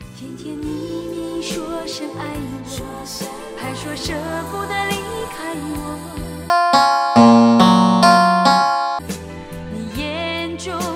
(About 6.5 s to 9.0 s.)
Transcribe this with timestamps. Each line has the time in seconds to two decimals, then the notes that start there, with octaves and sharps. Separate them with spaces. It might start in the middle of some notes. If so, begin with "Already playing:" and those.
Already playing: F4
6.73 C#4
7.16 A#2
7.60 F#3
8.03 F4
8.46 C#4